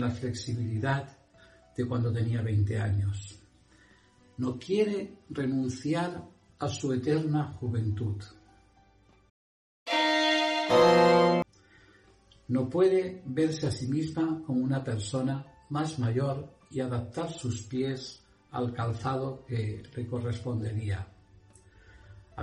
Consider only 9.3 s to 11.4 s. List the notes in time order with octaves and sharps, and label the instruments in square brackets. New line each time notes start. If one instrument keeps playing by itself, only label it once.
[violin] D#4 F5
[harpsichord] B2 F#3 [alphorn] F3 [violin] C6